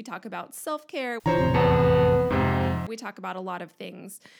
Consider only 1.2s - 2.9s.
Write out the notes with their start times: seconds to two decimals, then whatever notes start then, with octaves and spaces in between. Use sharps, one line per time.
1.26 D3 E3 F3 C5 C#5 A#5
1.38 A1 F2 C3
1.54 E2 B3 A5 C#7
2.30 F2 G#2 C3